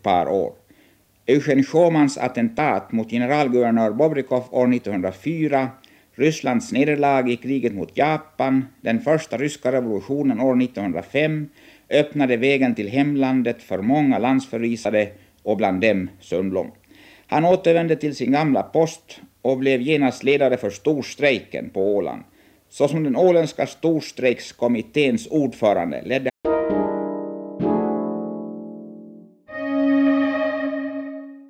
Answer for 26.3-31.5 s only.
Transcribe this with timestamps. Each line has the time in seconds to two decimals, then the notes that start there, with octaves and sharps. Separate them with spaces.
26.45 E4 F4 A#4 D#5
26.70 G3 D4 E4 G#4
27.60 F3 A3 D4 E4 F#4 G#4
29.49 C#4 D#5